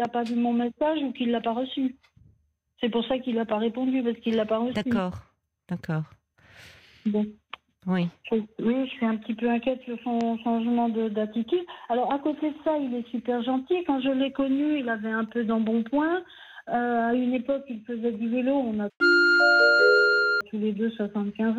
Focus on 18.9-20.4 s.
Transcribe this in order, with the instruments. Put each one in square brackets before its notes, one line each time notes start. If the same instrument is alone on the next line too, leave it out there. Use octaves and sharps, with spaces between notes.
[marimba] D4 F4 [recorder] F6
[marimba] D5 F5
A#4 D5
G#4 B4